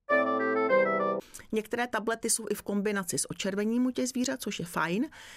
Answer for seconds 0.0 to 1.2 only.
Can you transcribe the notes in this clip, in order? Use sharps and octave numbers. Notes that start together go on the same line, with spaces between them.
A2 A3 C4 D5
D5
G4
A4
E2 C3 G3 C5
E5
D5